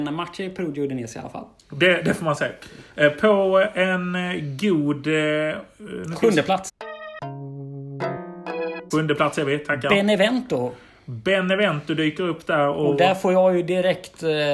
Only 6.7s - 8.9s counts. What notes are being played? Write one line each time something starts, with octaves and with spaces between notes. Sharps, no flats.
A3 D#5
C#3 D#4 F4
F3 F#3 D#4 F4 B4 E5
G3 A3 E4 F#4 B4 G#5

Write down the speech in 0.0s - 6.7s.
Men matcher i Perugia och Udinese i alla fall. Det, det får man säga. Eh, På en eh, god... eh, Sjunde plats.